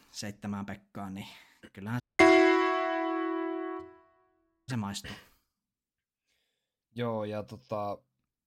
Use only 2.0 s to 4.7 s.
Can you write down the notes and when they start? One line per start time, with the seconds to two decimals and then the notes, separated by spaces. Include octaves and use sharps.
2.19 E4 F#4 C7